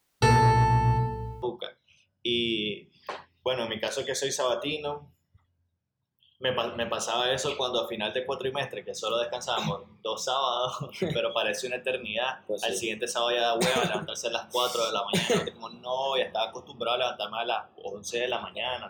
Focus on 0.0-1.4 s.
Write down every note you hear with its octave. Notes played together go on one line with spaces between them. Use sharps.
B1 A#2 A4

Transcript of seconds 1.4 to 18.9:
UCA. Y bueno, en mi caso que soy sabatino, me, me pasaba eso cuando a final de cuatrimestre, que solo descansábamos dos sábados, pero parece una eternidad. Pues Al siguiente sábado ya da hueva levantarse a las 4 de la mañana. Como no, ya estaba acostumbrado a levantarme a las 11 de la mañana.